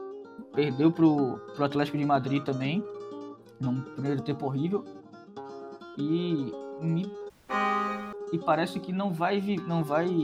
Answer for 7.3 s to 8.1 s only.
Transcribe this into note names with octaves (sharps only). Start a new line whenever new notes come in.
G#3 C4 G4 D#5